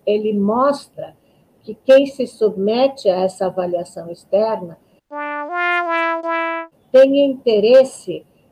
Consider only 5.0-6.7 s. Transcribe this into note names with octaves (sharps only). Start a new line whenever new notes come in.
D4
F4
E4
E4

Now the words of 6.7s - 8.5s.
tem interesse